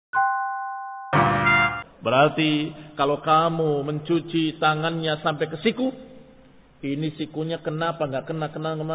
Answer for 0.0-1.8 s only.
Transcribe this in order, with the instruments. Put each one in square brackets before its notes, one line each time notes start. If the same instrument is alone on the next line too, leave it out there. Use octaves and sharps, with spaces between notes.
[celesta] G5 C6 F#6
[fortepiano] D2 G2 A#2
[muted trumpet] F5